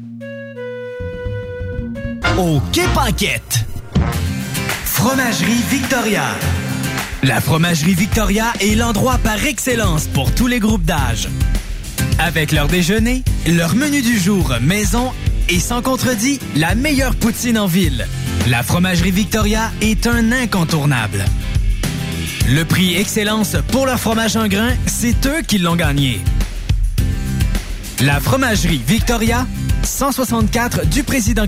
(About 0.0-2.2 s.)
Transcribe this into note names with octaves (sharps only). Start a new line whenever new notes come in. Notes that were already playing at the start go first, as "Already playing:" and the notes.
Already playing: A#2
C#5
B4
F2
F#2
G#2
F#2
F#2
B2
A#2
G#2 C#5
A#2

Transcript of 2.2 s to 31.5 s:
au Quai Paquette. Fromagerie Victoria. La Fromagerie Victoria est l'endroit par excellence pour tous les groupes d'âge. Avec leur déjeuner, leur menu du jour maison et sans contredit, la meilleure poutine en ville. La Fromagerie Victoria est un incontournable. Le prix Excellence pour leur fromage en grain, c'est eux qui l'ont gagné. La Fromagerie Victoria, 164 du Président